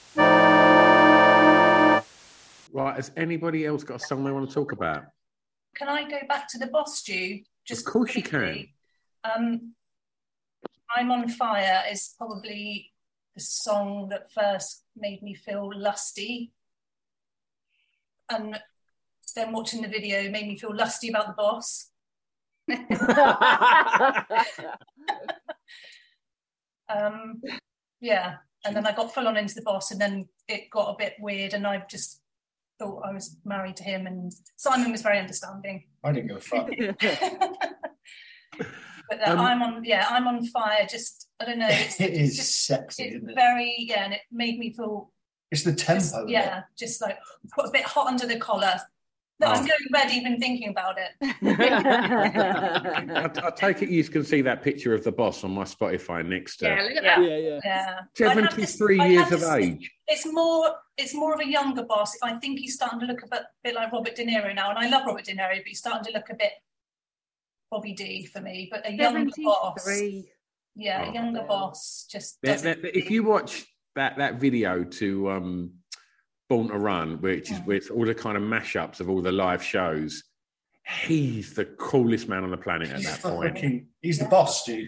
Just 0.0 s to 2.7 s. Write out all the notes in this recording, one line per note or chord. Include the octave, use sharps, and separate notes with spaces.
A2 F3 D#4 D5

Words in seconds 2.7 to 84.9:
Right. Has anybody else got a song they want to talk about? Can I go back to the boss Jew? Just Of course you can. Um, I'm on fire is probably the song that first made me feel lusty, and then watching the video made me feel lusty about the boss. um, yeah, and then I got full on into the boss, and then it got a bit weird, and I just thought I was married to him, and Simon was very understanding. I didn't give a fuck. But uh, Um, I'm on, yeah, I'm on fire. Just I don't know. It's, it's just sexy, it's isn't it? very yeah, and it made me feel It's the tempo. just, of it. yeah, just like put a bit hot under the collar. No, I'm Oh. going red even thinking about it. I, I take it you can see that picture of the boss on my Spotify next to Yeah, look at Yeah. that. Yeah, yeah. Yeah, I'd have to- 73 I'd years of to- age. It's more, it's more of a younger boss. I think he's starting to look a bit, bit like Robert De Niro now, and I love Robert De Niro, but he's starting to look a bit Bobby D for me. But a younger boss, yeah, Oh. a younger boss just. There- doesn't if you watch that that video to um, Born to Run, which is with all the kind of mashups of all the live shows, he's the coolest man on the planet at that point. fucking, he's the boss, dude.